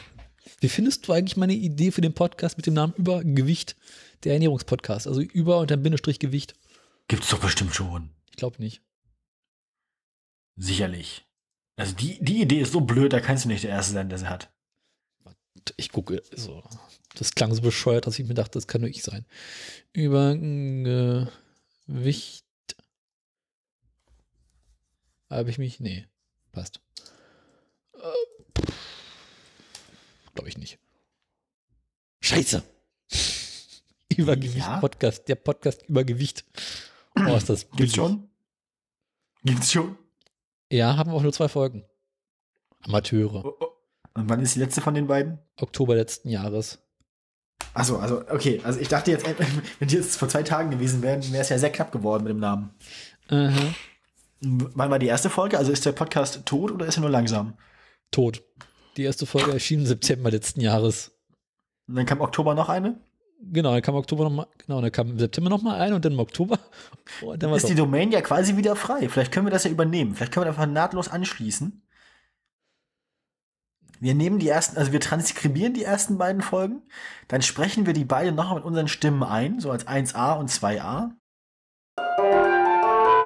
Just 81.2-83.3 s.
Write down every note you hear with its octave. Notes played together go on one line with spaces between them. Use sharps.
F5
G3
F4
G5
A5
A3
B4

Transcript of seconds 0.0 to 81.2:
Wie findest du eigentlich meine Idee für den Podcast mit dem Namen Übergewicht? Der Ernährungspodcast. Also über und dann Bindestrich Gewicht. Gibt's doch bestimmt schon. Ich glaube nicht. Sicherlich. Also die, die Idee ist so blöd, da kannst du nicht der Erste sein, der sie hat. Ich gucke so. Das klang so bescheuert, dass ich mir dachte, das kann nur ich sein. Übergewicht. Habe ich mich? Nee. Passt. Äh, Glaube ich nicht. Scheiße. Übergewicht Ja? Podcast. Der Podcast Übergewicht. Oh, ist das Gibt's schon? Gibt's schon? Ja, haben wir auch nur zwei Folgen. Amateure. Oh, oh. Und wann ist die letzte von den beiden? Oktober letzten Jahres. Achso, also, okay. Also ich dachte jetzt, wenn die jetzt vor zwei Tagen gewesen wären, wäre es ja sehr knapp geworden mit dem Namen. Aha. Wann war die erste Folge? Also ist der Podcast tot oder ist er nur langsam? Tot. Die erste Folge erschien im September letzten Jahres. Und dann kam Oktober noch eine? Genau, dann kam Oktober noch mal, genau, dann kam im September noch mal ein und dann im Oktober. Und dann Ist die Domain ja quasi wieder frei. Vielleicht können wir das ja übernehmen. Vielleicht können wir einfach nahtlos anschließen. Wir nehmen die ersten, also wir transkribieren die ersten beiden Folgen, dann sprechen wir die beide noch mit unseren Stimmen ein, so als 1a und 2a.